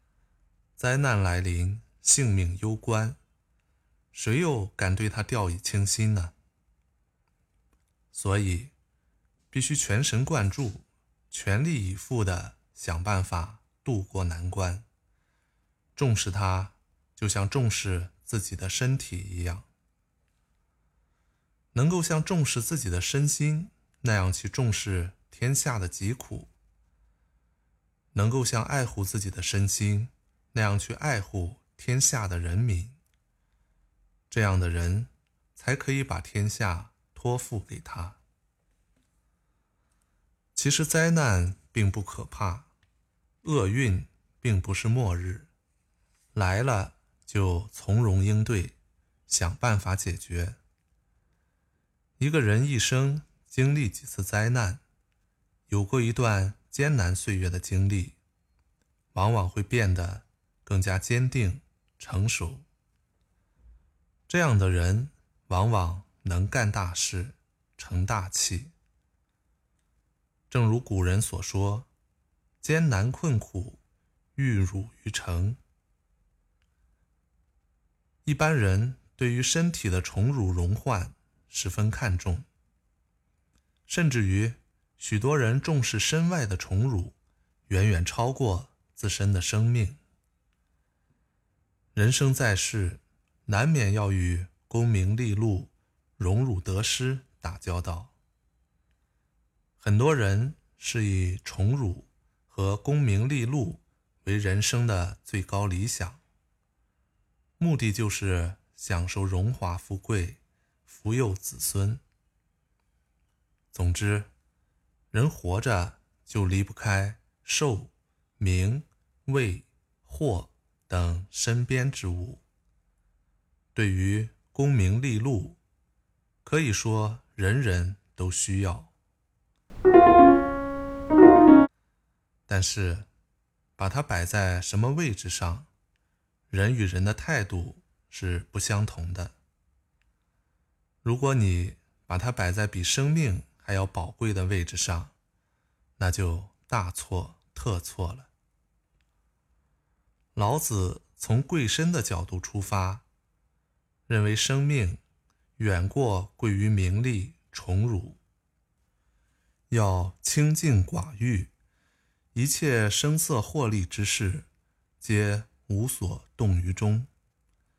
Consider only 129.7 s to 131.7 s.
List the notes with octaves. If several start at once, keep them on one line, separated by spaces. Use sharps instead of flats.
F#4
F4
F4
C#4
D#4
F#4
F4
D#4
C#4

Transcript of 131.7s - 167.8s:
但是，把它摆在什么位置上，人与人的态度是不相同的。如果你，把它摆在比生命还要宝贵的位置上，那就大错特错了。老子从贵身的角度出发，认为生命远过贵于名利宠辱，要清净寡欲，一切声色获利之事，皆无所动于衷，